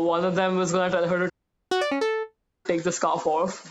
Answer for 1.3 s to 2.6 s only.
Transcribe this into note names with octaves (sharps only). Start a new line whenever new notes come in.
F#4
D5
C#4
A4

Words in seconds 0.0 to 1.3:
one of them was gonna tell her to